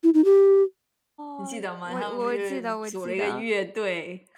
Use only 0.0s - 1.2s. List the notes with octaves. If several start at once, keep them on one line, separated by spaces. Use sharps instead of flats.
E4
D#4
G4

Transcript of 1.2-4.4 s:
你记得吗？我我记得，我组了一个乐队。